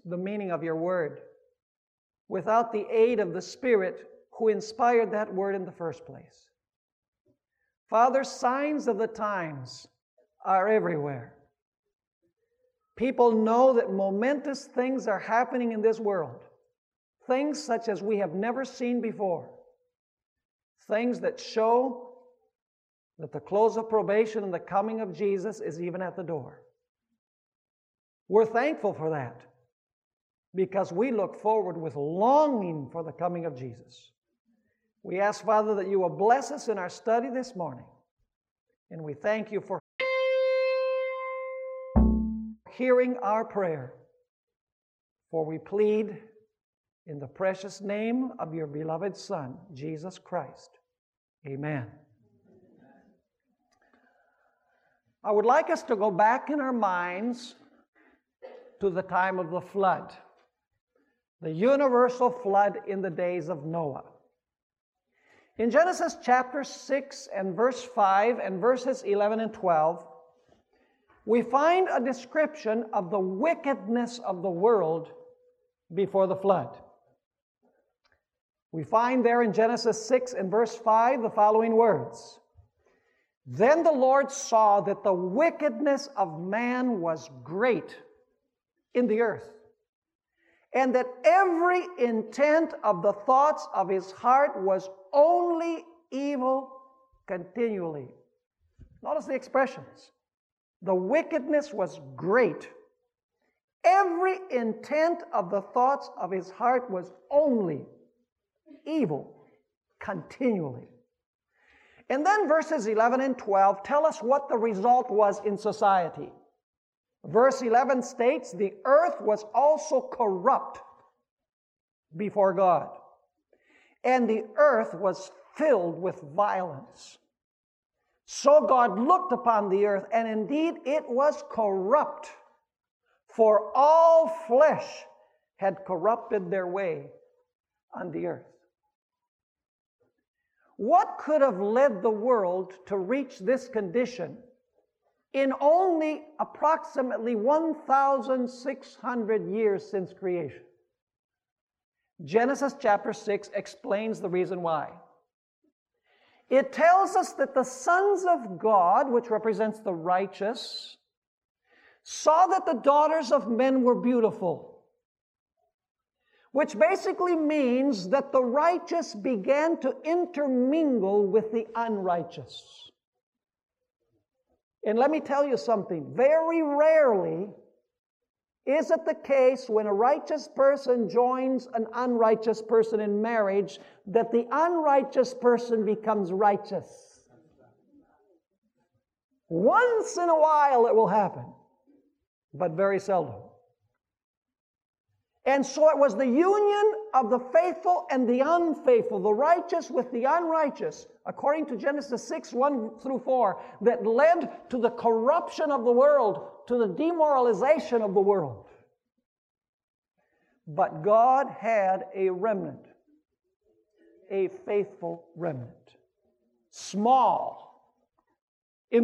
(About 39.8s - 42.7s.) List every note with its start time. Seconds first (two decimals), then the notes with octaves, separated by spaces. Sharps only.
40.01 C5
41.96 B1 A3